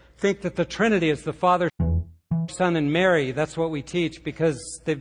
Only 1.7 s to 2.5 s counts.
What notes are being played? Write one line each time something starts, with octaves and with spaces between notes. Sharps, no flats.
F1 E2 E3
E3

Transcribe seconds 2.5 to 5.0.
Son, and Mary. That's what we teach because they've